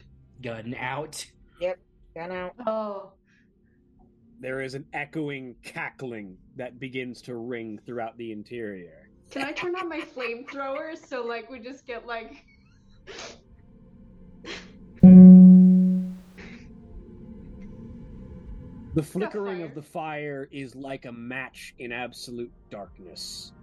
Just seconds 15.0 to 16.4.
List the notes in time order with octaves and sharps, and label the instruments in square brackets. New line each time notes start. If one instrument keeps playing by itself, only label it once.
[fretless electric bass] F#3